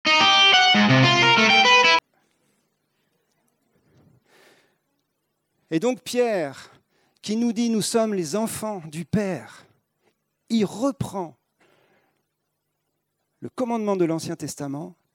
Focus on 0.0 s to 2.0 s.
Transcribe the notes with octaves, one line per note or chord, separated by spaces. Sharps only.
D#4
G4
F#5
G#2
C3
F4
A#4
A3
G5
B4
E4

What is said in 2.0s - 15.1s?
Et donc Pierre, qui nous dit nous sommes les enfants du Père, il reprend le commandement de l'Ancien Testament